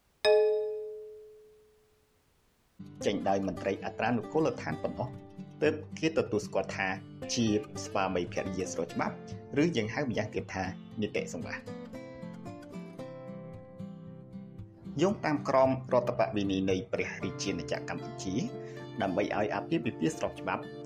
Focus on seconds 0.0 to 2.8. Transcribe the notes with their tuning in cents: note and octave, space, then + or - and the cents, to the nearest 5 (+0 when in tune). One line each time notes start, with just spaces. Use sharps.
A4 -45 D#5 +0 G#5 +15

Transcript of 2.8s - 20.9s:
ចេញដោយមន្ត្រីអត្រានុកូលដ្ឋានប៉ុណ្ណោះទើបគេទទួលស្គាល់ថាជាស្វាមីភរិយាស្របច្បាប់ឬយើងហៅម្យ៉ាងទៀតថានីតិសង្វាសយោងតាមក្រមរដ្ឋបវិន័យនៃព្រះរាជាណាចក្រកម្ពុជាដើម្បីឲ្យអាពាហ៍ពិពាហ៍ស្របច្បាប់